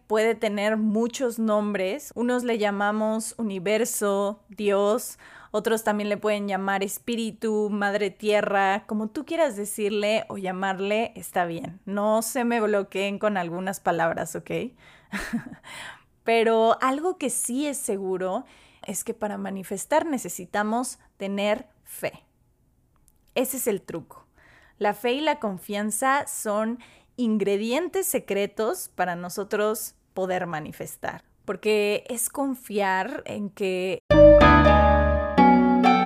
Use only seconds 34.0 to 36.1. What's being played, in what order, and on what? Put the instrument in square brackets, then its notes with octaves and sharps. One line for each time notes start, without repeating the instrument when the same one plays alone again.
[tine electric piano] G#1 D#4 [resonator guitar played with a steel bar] D5
[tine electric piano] D2 D#6 G#6 [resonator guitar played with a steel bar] B3 D4 E4
[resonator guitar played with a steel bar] G#3 D5
[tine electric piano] F#3 B3 [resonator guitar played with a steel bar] C#4
[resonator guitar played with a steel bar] A4 F#5 G5